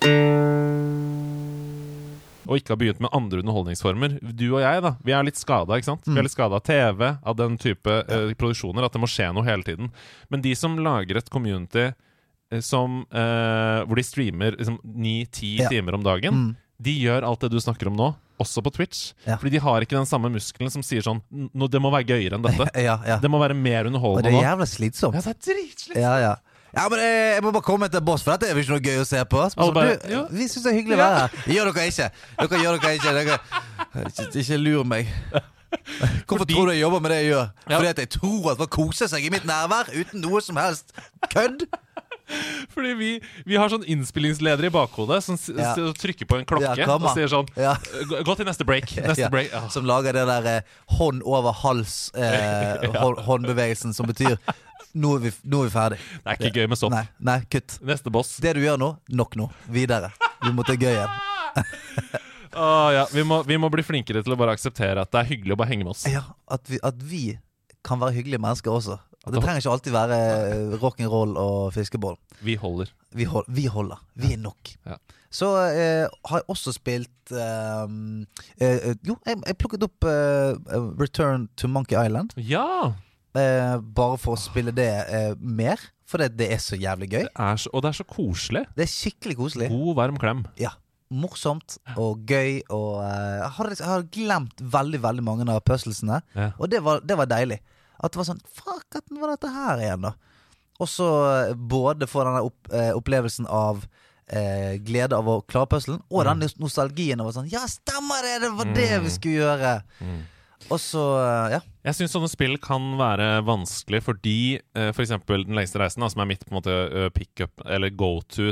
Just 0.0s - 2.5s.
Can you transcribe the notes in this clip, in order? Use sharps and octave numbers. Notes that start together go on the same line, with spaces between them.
D3 A#5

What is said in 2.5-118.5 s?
og ikke har begynt med andre underholdningsformer Du og jeg, da, vi er litt skada, ikke sant? Vi Mm. er litt skada av TV, av den type eh, produksjoner, at det må skje noe hele tiden. Men de som lager et community som uh, hvor de streamer liksom ni-ti Ja. timer om dagen, Mm. de gjør alt det du snakker om nå, også på Twitch. Ja. Fordi de har ikke den samme muskelen som sier sånn "Nå, Det må være gøyere enn dette. ja, ja. Det må være mer Og underholdende det er jævla slitsomt. Ja, det er dritslitsomt. Ja, ja. Ja, men jeg, jeg må bare komme til boss, for dette er jo ikke noe gøy å se på. Så, bare, du, ja. Vi syns det er hyggelig å være her. Gjør dere ikke. Dere gjør dere ikke. Dere, ikke, ikke lur meg. Hvorfor Fordi- tror du jeg jobber med det jeg gjør? Ja. Fordi at jeg tror at folk koser seg i mitt nærvær uten noe som helst kødd? Fordi vi, vi har sånn innspillingsleder i bakhodet som Ja. trykker på en klokke Ja, og sier sånn Ja. Gå, gå til neste break. Neste break. Ja. Som lager det der eh, hånd over hals eh, som betyr nå er, vi, nå er vi ferdig. Det er ikke gøy med stopp. Nei, nei, kutt. Neste boss. Det du gjør nå, nok nå. Videre. Vi må til gøy igjen. Åh, ja. vi, må, vi må bli flinkere til å bare akseptere at det er hyggelig å bare henge med oss. Ja, at vi, at vi kan være hyggelige mennesker også. At det trenger ikke alltid være eh, rock'n'roll og fiskeboll. Vi holder. Vi, hold, vi holder. Vi er nok. Ja. Så eh, har jeg også spilt eh, eh, Jo, jeg, jeg plukket opp eh, Return to Monkey Island. Ja! Eh, bare for å spille det mer. For det, det er så jævlig gøy. Det så, og det er så koselig. Det er skikkelig koselig. God, varm klem. Ja, Morsomt og gøy. Og uh, jeg, har, jeg har, glemt veldig veldig mange av puzzlesene. Ja. Og det var, det var deilig. At det var sånn Fuck, hva var dette her igjen, da? Og så eh, både få denne opp, eh, opplevelsen av eh, glede av å klare puzzlen, og den nostalgien av å sånn Ja, stemmer det! Det var det vi skulle gjøre! Og så, eh, ja. Jeg syns sånne spill kan være vanskelig fordi uh, f.eks. Den lengste reisen, da, som er mitt på en måte uh, pickup, eller go to